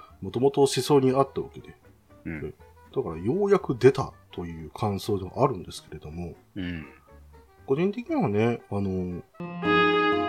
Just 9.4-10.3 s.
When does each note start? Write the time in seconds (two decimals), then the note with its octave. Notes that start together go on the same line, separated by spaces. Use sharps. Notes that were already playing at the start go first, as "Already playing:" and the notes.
Already playing: F3
9.65 D#4 G#4
10.12 F4